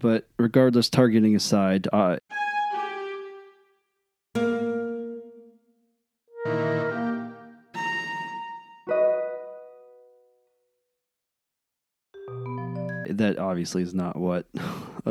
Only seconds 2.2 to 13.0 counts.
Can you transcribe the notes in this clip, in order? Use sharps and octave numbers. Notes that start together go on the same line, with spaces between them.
G#5
G4
A#3
A#4
A#2 D#3 E3
A#3 G4
A#5
F#4 B4 D#5
G4
B2
B3
F3
D5
G#6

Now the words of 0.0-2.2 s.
but regardless, targeting aside, uh,